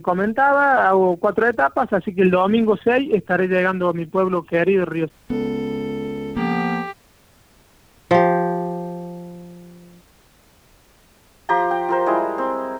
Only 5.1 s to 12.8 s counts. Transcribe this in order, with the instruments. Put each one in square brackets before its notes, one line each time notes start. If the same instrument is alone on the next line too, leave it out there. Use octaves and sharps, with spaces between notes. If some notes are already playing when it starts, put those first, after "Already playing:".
[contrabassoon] C#2 [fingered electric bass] B3 [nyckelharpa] A4
[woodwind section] F3 B3 [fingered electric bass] A#3 [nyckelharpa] G4
[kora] F3 G4
[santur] F3 G4 A#5 C6
G5
F4 A#4 C5
G3 G#3 E4
C4